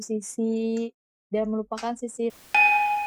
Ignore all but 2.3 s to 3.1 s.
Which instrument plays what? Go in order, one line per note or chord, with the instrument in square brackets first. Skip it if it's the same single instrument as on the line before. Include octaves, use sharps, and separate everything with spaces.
[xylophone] G#5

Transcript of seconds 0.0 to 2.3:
sisi dan melupakan sisi